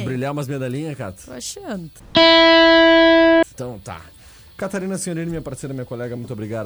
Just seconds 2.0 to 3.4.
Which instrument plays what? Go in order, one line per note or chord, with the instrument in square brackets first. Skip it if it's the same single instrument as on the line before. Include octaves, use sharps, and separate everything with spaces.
[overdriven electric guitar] E4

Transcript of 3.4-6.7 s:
Então tá. Catarina Senhorini, minha parceira, minha colega, muito obrigado.